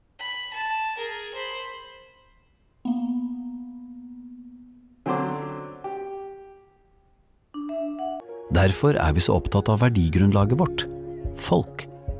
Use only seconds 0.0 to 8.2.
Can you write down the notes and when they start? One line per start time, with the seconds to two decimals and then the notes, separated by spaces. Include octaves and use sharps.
0.19 B5
0.53 A5
0.97 G#4 A#4
1.34 C5 B5
2.85 A#3 B3
5.06 D3 F#3 C4 C#4 C6 D6
5.84 G4
7.54 D4
7.69 E5
7.99 F#5